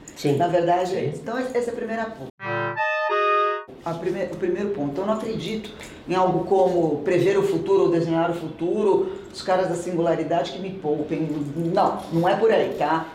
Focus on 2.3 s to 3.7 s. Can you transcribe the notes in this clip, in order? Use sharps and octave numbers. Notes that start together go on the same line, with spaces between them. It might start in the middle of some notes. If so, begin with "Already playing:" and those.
A#2 D3 G3
D#5 A5
F#4 G#4 D#5 A#5 D#6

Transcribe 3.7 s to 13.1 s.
a primeir, o primeiro ponto. Então, eu não acredito em algo como prever o futuro ou desenhar o futuro, os caras da singularidade que me poupem. Não, não é por aí, tá?